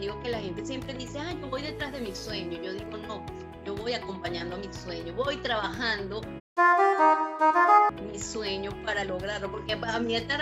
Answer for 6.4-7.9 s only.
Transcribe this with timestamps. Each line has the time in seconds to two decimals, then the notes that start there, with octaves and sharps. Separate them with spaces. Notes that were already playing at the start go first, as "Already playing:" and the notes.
6.58 F4
6.78 G4
6.99 D#4
7.40 D#4
7.54 F4
7.68 G#4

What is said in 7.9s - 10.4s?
mi sueño para lograrlo, porque a mí estar